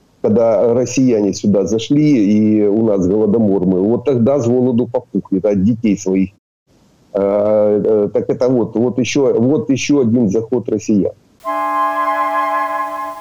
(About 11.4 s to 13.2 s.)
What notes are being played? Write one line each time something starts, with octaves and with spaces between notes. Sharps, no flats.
D4 E5 G#5 C6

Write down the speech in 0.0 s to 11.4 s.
когда россияне сюда зашли, и у нас голодомор мы, вот тогда с голоду попухнет от детей своих. А, э, так это вот, вот еще, вот еще один заход россиян.